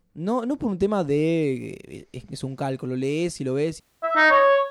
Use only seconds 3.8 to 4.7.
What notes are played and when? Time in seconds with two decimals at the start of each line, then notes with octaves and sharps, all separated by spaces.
4.03 E5
4.16 D#4
4.30 C#5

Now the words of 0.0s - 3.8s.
No, no por un tema de eh, es, es un cálculo, lees y lo ves